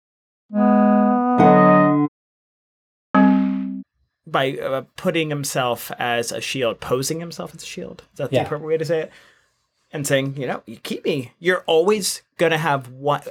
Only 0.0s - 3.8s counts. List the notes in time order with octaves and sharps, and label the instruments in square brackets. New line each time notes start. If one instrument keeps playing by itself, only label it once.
[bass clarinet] G#3 [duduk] B3
[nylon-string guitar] D3 F#5 [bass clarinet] F#3 [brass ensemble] D#5
[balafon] G3 C4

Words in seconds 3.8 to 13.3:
by uh, putting himself as a shield, posing himself as a shield. Is that the Yeah. appropriate way to say it? and saying, you know, you keep me. You're always gonna have one.